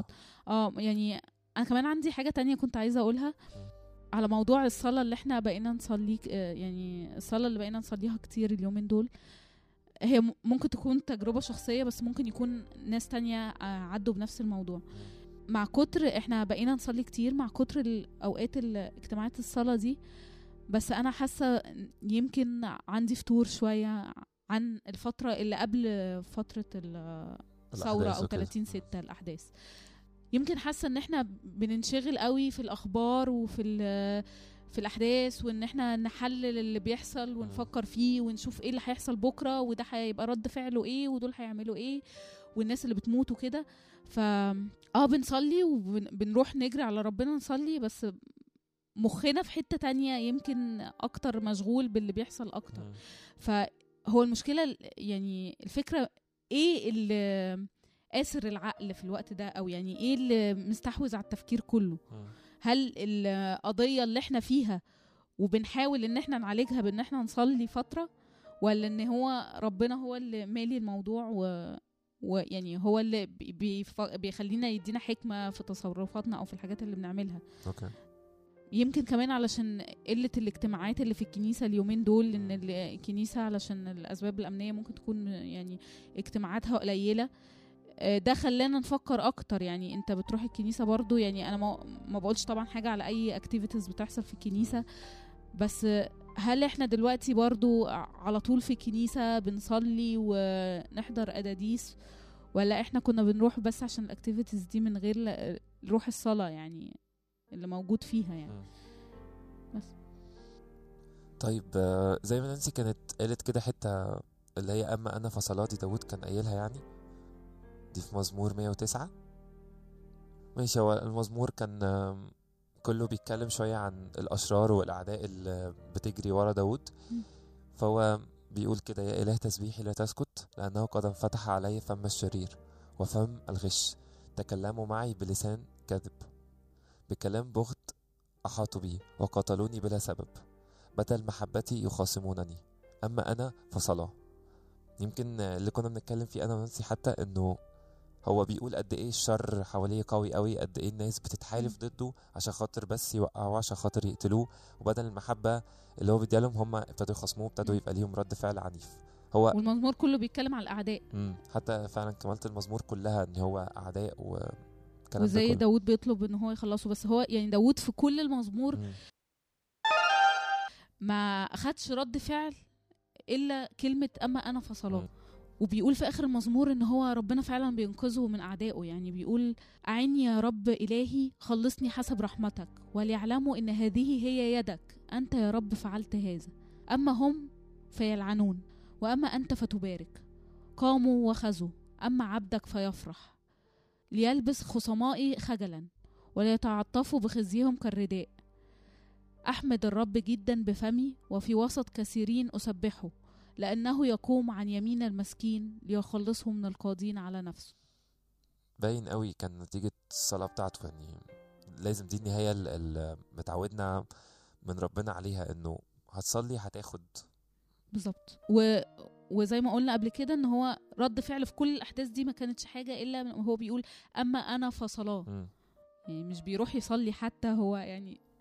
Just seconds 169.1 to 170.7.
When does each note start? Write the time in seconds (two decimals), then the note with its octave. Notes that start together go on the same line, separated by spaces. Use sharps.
169.85 A5
169.91 D#5
169.97 F5
170.03 F6
170.09 G5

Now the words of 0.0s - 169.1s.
فتره آه يعني أنا كمان عندي حاجة تانية كنت عايزة أقولها على موضوع الصلاة اللي إحنا بقينا نصلي آه، يعني الصلاة اللي بقينا نصليها كتير اليومين دول. هي ممكن تكون تجربة شخصية بس ممكن يكون ناس تانية آه، عدوا بنفس الموضوع. مع كتر إحنا بقينا نصلي كتير مع كتر الاوقات الاجتماعات الصلاة دي بس أنا حاسة يمكن عندي فتور شوية عن الفترة اللي قبل فترة ال- ثورة الأحداث أو وكده. 30 6 الأحداث. يمكن حاسة إن إحنا بننشغل قوي في الأخبار وفي في الأحداث وإن إحنا نحلل اللي بيحصل ونفكر فيه ونشوف إيه اللي هيحصل بكرة وده هيبقى رد فعله إيه ودول هيعملوا إيه والناس اللي بتموت وكده. ف آه بنصلي وبنروح نجري على ربنا نصلي بس مخنا في حتة تانية يمكن أكتر مشغول باللي بيحصل أكتر. فهو المشكلة ال- يعني الفكرة إيه اللي قاسر العقل في الوقت ده أو يعني إيه اللي مستحوذ على التفكير كله مم. هل القضية اللي إحنا فيها وبنحاول إن إحنا نعالجها بإن إحنا نصلي فترة ولا إن هو ربنا هو اللي مالي الموضوع و ويعني هو اللي بيخلينا يدينا حكمة في تصرفاتنا أو في الحاجات اللي بنعملها okay يمكن كمان علشان قلة الاجتماعات اللي في الكنيسة اليومين دول إن ال- الكنيسة علشان الأسباب الأمنية ممكن تكون يعني اجتماعاتها قليلة. آه، ده خلانا نفكر أكتر. يعني أنت بتروح الكنيسة برضو يعني أنا ما, بقولش طبعا حاجة على أي activities بتحصل في الكنيسة بس هل إحنا دلوقتي برضو على طول في الكنيسة بنصلي ونحضر قداديس ولا إحنا كنا بنروح بس عشان الاكتيفيتيز دي من غير روح الصلاة؟ يعني اللي موجود فيها يعني. مم. بس. طيب آه، زي ما نانسي كانت قالت كده حتة اللي هي أما أنا فصلاتي داود كان قايلها يعني. دي في مزمور 109 ماشي هو المزمور كان كله بيتكلم شوية عن الأشرار والأعداء اللي بتجري ورا داود. فهو بيقول كده يا إله تسبيحي لا تسكت لأنه قد انفتح علي فم الشرير وفم الغش. تكلموا معي بلسان كذب. بكلام بغض أحاطوا بي وقتلوني بلا سبب بدل محبتي يخاصمونني. أما أنا فصلاة يمكن اللي كنا بنتكلم فيه أنا ونانسي حتى إنه هو بيقول قد إيه الشر حواليه قوي قوي قد إيه الناس بتتحالف ضده عشان خاطر بس يوقعوه عشان خاطر يقتلوه. وبدل المحبة اللي هو بيديها لهم هم ابتدوا يخصموه ابتدوا يبقى ليهم رد فعل عنيف. هو والمزمور كله بيتكلم على الأعداء. مم. حتى فعلا كمالة المزمور كلها إن هو أعداء والكلام ده وزي كله. داود بيطلب إن هو يخلصه. بس هو يعني داود في كل المزمور.